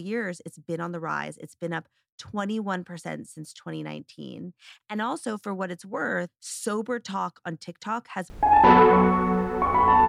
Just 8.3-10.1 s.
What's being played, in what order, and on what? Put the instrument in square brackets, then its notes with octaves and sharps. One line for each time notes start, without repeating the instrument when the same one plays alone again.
[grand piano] G#5
A5
[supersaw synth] F#3 B3 F#4 A4 [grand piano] B5
[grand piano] C#6
C#6
B5
A5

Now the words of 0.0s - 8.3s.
years, it's been on the rise. It's been up 21% since 2019. And also, for what it's worth, SoberTok on TikTok has